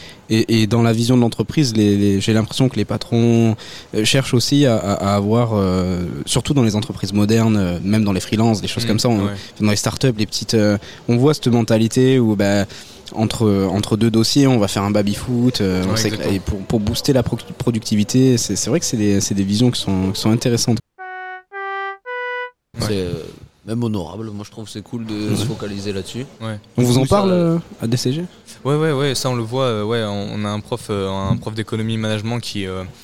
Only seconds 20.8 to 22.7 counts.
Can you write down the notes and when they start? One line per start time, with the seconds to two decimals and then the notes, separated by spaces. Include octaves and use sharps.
21.00 F#4
21.53 G4
22.07 B4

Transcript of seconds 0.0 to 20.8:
Et, et dans la vision de l'entreprise, les, les- j'ai l'impression que les patrons euh, cherchent aussi à, à- à avoir, euh, surtout dans les entreprises modernes, euh, même dans les freelances, des choses Mm, comme ça, on- ouais. dans les startups, les petites, euh, on voit cette mentalité où bah, entre entre deux dossiers, on va faire un baby foot. euh, Ouais, et pour, pour booster la pro- productivité, c'est c'est vrai que c'est des, c'est des visions qui sont, qui sont intéressantes.